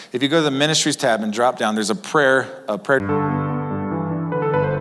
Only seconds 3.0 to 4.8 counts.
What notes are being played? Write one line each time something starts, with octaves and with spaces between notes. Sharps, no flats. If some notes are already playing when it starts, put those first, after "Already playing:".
Already playing: G2
D3 A4
B3
B3
G2
E3
D4
D3 B4
A4
G1 B4
C5